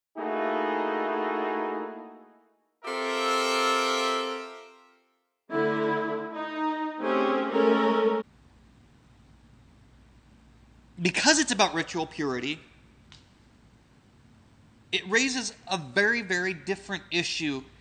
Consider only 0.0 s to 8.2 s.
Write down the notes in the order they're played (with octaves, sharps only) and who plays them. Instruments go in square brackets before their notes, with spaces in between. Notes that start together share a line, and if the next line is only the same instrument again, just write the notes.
[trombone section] A3 A#3 D#4 E4 F#4 G#4
[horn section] C4 F4 G4 A4 A#4 E5
[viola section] D3 A3 E4
D#4
A3 C4 C#4 G4 G#4
G#3 A3 C#4 A4 A#4